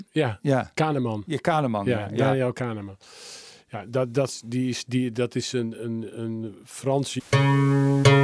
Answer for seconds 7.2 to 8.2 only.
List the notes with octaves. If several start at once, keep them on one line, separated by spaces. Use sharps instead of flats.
C#3
C#3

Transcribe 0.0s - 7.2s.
ja, Ja. Kahneman. Je Kahneman. Ja, Ja. ja. Daniel Kahneman. Ja, dat, dat, die is, die, dat is een, een, een Franse